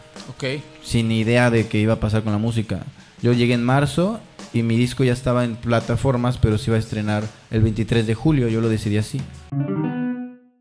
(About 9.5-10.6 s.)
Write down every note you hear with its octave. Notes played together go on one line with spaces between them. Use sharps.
C#3
D4
G3
D#3
B3